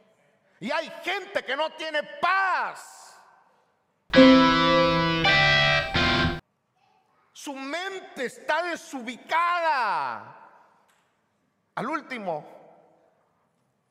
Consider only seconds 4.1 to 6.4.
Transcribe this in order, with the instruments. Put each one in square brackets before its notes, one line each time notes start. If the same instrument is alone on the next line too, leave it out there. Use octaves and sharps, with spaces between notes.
[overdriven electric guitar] E3 [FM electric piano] C4 C5 B5
[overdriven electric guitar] D5 E5 [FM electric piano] G5 G6
[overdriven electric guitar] E2 F4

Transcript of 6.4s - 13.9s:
Su mente está desubicada. Al último,